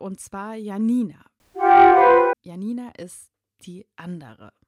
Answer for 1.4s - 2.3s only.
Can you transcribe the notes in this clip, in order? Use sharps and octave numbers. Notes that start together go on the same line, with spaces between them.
F4 G4 F#5
B4 C5